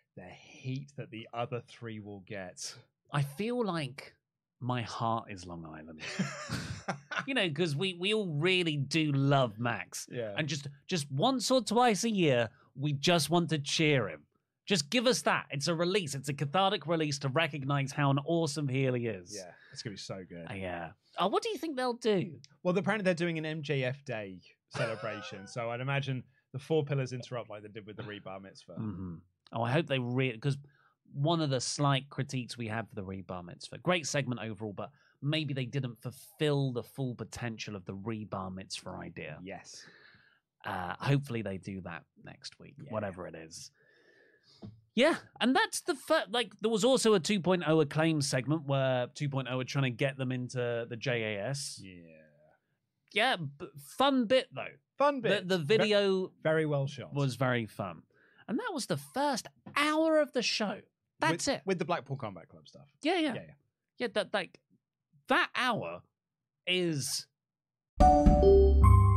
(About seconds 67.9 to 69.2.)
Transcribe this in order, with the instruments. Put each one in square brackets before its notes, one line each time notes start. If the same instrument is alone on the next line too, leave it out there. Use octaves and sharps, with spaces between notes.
[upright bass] D4 [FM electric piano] D5 F#5
[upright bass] C#2 B3
[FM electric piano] G4
G2 C6 C#6